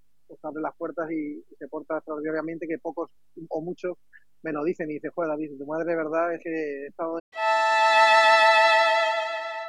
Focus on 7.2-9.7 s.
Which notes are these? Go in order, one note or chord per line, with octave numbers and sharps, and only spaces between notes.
E5 A5